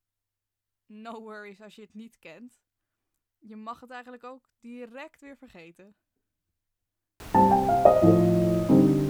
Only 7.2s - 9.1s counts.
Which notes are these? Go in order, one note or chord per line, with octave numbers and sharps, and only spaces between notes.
C3 G3 C4 A5
G5
F5
D#5
A2 F3 A3
D3 G3 C4 D#4